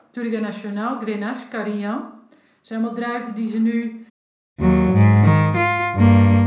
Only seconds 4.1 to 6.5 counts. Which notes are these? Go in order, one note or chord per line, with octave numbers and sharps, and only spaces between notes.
D#2 F#3
G#2
D#3
F4
G2 A#3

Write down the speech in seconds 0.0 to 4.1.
Touriga Nacional, Grenache, Carignan. zijn allemaal druiven die ze nu...